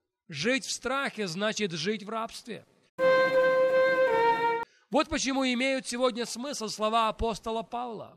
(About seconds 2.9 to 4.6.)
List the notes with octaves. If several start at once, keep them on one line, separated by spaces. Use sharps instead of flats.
C5
C5
C5
A#4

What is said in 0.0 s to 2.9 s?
Жить в страхе значит жить в рабстве–